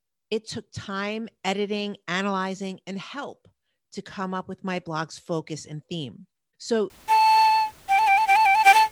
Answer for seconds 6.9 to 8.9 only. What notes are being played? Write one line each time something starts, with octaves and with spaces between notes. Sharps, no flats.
A5
G5
A5
G5
A5
G5
A5
G5
A5
G5
A5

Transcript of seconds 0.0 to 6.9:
It took time, editing, analyzing, and help to come up with my blog's focus and theme. So